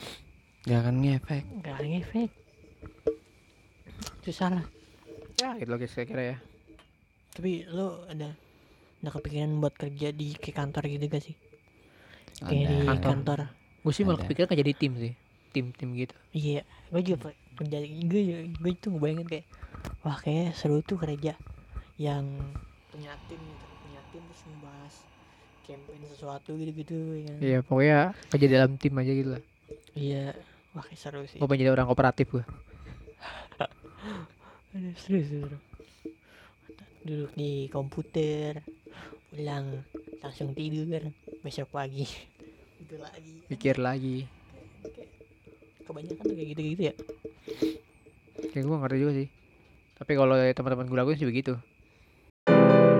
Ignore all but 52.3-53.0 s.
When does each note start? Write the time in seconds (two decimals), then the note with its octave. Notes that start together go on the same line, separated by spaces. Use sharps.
52.47 C3 E3 G#3 B4 D5
52.69 B4 D5